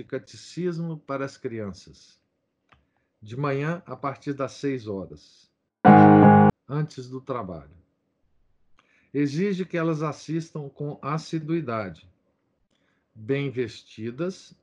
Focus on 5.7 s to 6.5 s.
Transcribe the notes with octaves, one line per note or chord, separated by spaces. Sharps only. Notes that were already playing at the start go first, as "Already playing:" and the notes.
G#2 D#3 G#3 F#5
G#2 D#3 G#3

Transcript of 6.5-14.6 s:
antes do trabalho. Exige que elas assistam com assiduidade, bem vestidas